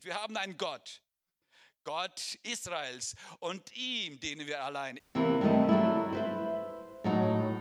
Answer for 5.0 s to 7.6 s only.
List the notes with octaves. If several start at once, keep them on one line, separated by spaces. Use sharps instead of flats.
C3 E3 A#3 C4 E4
G2 D#3 F#3 A3 D#5
F#3 G3 A3 E4
E4 B4 C5
A2 F#3 D#4 F#4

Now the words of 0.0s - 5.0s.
Wir haben einen Gott. Gott Israels und ihm dienen wir allein.